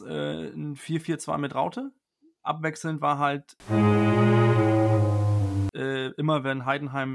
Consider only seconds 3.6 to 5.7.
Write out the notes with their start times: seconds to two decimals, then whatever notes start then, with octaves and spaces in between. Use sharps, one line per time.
3.69 A2 G#3
3.82 G#2
3.94 A2
4.11 A#2
4.54 A2
4.87 A2
4.97 G#2
5.40 G2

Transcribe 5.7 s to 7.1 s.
äh, immer, wenn Heidenheim